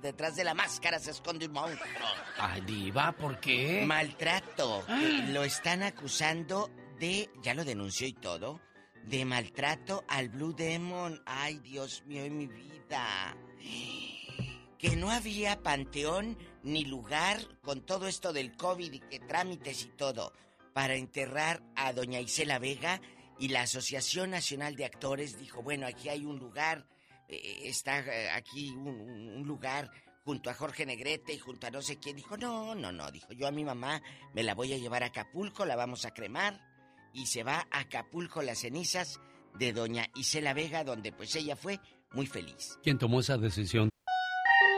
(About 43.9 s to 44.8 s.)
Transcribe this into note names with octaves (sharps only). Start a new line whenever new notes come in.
F#5
G5 A#5
G4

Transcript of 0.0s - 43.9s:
detrás de la máscara se esconde un monstruo. Ay, Diva, ¿por qué? Maltrato. Eh, Lo están acusando de, ya lo denunció y todo, de maltrato al Blue Demon. Ay, Dios mío, en mi vida. Que no había panteón ni lugar con todo esto del COVID y que trámites y todo para enterrar a doña Isela Vega y la Asociación Nacional de Actores dijo, bueno, aquí hay un lugar, eh, está eh, aquí un, lugar junto a Jorge Negrete y junto a no sé quién. Dijo, no, no, no, dijo, yo a mi mamá me la voy a llevar a Acapulco, la vamos a cremar y se va a Acapulco las cenizas de doña Isela Vega, donde pues ella fue muy feliz. ¿Quién tomó esa decisión,